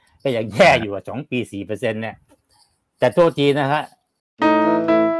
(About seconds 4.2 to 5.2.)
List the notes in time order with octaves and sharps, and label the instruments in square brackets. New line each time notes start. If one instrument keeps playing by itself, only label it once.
[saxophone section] A2 [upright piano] D#4
[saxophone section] E3
[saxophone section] A2 [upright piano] E4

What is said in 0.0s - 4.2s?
ก็ยังแย่อยู่อะสองปีสี่เปอร์เซ็นเนี่ยแต่โทษทีนะฮะ